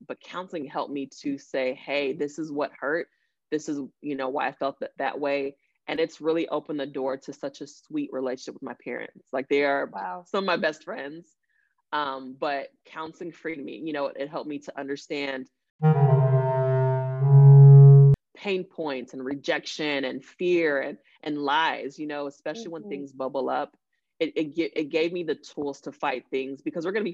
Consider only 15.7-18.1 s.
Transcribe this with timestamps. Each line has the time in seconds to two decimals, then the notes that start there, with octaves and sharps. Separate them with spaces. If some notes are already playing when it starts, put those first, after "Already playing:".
15.82 D#3
15.95 C#3
16.06 C3
16.19 C3
17.21 C#3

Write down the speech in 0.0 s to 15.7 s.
But counseling helped me to say, hey, this is what hurt. This is, you know, why I felt that, that way and it's really opened the door to such a sweet relationship with my parents like they are wow. some of my best friends um, but counseling freed me you know it, it, helped me to understand